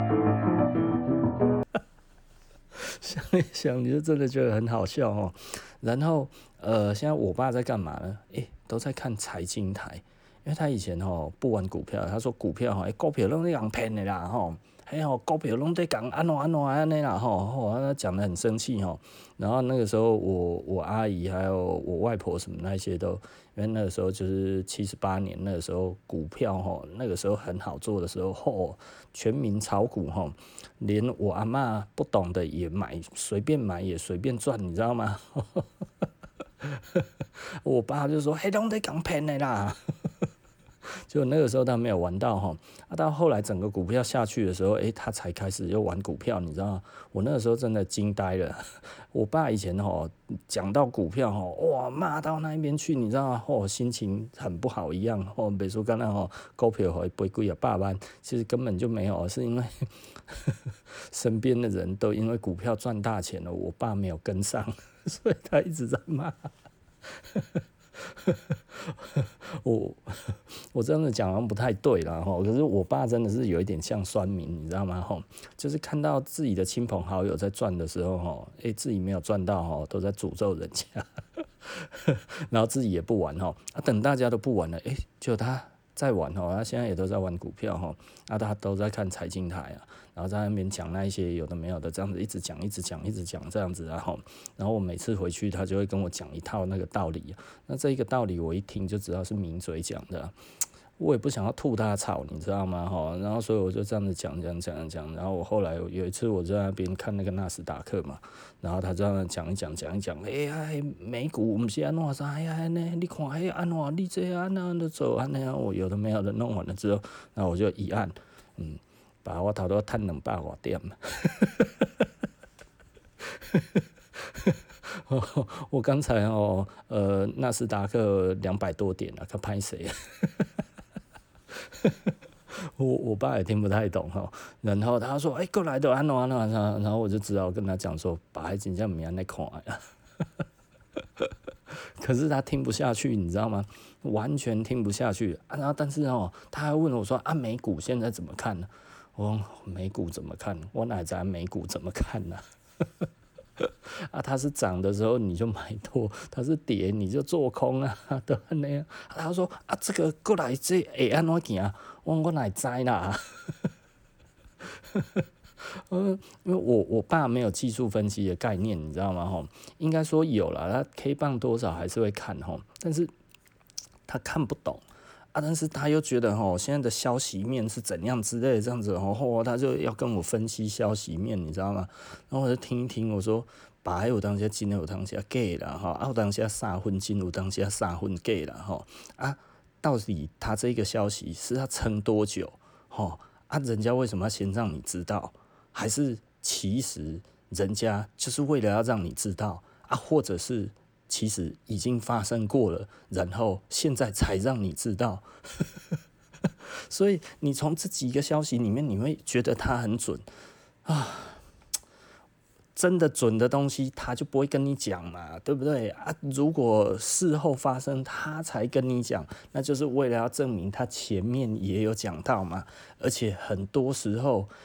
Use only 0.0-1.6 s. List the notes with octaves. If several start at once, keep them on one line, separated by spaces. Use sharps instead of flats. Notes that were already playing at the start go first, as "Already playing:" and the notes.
Already playing: A1 F5
G#2 E3 A3
A1
G#2 F3
B1 D5
A2 E3
E2
C3 E3
E1
B2 G#3